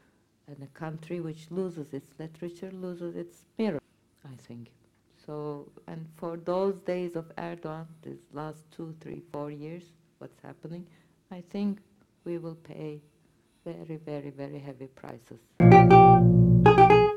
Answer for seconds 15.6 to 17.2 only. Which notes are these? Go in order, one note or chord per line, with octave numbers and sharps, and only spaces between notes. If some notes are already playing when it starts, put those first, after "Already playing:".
Already playing: B1 A#2 F3
G4
G4
G#4
G4
G#4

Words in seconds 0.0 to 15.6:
And a country which loses its literature loses its mirror, I think. So, and for those days of Erdogan, these last two, three, four years, what's happening, I think we will pay very, very, very heavy prices,